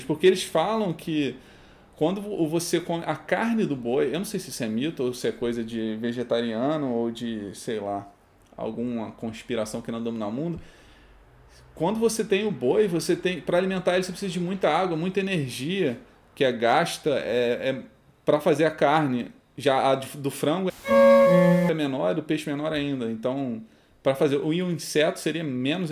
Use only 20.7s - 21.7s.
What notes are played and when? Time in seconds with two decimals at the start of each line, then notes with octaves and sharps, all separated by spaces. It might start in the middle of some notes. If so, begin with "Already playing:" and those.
20.87 A#3 C#5
21.28 F3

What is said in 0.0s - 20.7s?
porque eles falam que quando você come a carne do boi, eu não sei se isso é mito ou se é coisa de vegetariano ou de, sei lá, alguma conspiração que não dominar o mundo. Quando você tem o boi, você tem para alimentar ele você precisa de muita água, muita energia que é gasta é, é para fazer a carne. Já a do frango